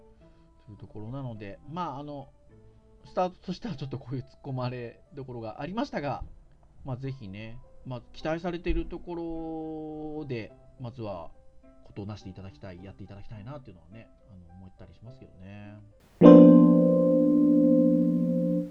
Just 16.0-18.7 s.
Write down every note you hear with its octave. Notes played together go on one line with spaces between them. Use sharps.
F3 A#3 B3 D4 C5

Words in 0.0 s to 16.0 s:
というところなのでまああのスタートとしてはちょっとこういう突っ込まれどころがありましたが、まあ、ぜひね、まあ、期待されているところでまずはことをなしていただきたいやっていただきたいなっていうのはねあの思ったりしますけどね